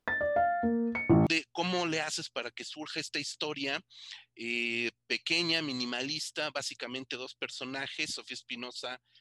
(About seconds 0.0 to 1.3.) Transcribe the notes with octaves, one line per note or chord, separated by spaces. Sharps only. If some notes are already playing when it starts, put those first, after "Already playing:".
A6
D5
F5
A#3
C#7
A1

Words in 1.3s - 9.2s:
¿cómo le haces para que surja esta historia eh, pequeña, minimalista, básicamente dos personajes, Sofía Espinosa